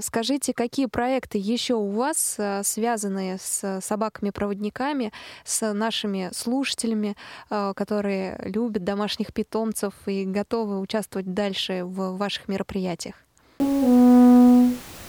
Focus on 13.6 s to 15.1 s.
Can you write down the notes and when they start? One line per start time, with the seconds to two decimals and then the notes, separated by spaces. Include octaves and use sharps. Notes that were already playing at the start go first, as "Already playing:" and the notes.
Already playing: C#4
13.84 B3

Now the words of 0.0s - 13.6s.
Скажите, какие проекты еще у вас а, связанные с собаками-проводниками, с нашими слушателями, а, которые любят домашних питомцев и готовы участвовать дальше в ваших мероприятиях?